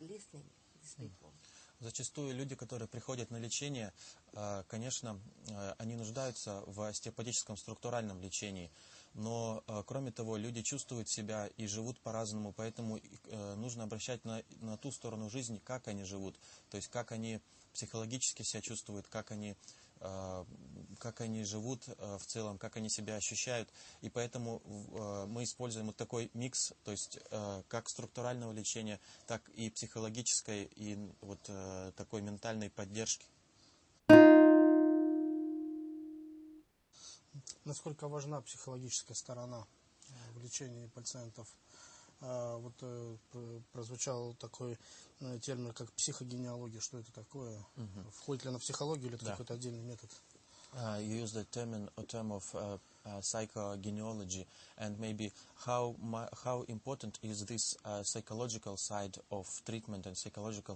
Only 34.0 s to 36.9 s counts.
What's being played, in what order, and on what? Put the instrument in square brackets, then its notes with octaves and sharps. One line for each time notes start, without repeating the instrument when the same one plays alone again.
[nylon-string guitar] D#4 F4